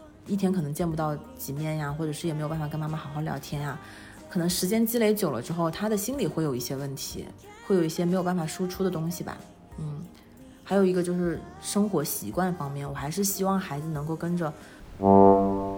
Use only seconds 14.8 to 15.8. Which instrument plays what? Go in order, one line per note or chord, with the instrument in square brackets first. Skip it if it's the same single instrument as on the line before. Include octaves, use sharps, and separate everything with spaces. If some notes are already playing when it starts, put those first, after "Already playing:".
[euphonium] G2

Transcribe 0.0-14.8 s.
一天可能见不到几面呀，或者是也没有办法跟妈妈好好聊天呀。可能时间积累久了之后，他的心里会有一些问题，会有一些没有办法输出的东西吧。嗯，还有一个就是生活习惯方面，我还是希望孩子能够跟着，